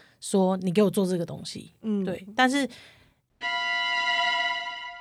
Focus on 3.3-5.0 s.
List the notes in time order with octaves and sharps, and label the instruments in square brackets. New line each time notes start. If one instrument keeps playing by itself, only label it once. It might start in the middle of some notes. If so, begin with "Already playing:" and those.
[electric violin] F5 B5